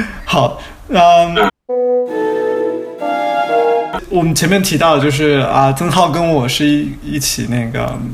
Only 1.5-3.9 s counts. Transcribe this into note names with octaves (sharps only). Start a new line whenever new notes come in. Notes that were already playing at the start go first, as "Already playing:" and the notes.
B3
B2 D#4 A4
E4
D4 F5 G#5
D#3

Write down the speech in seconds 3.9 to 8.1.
我们前面提到就是啊，曾浩跟我是一一起那个，